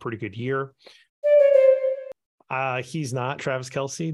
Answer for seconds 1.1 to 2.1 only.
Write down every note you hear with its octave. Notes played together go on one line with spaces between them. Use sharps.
D5
C#5
C5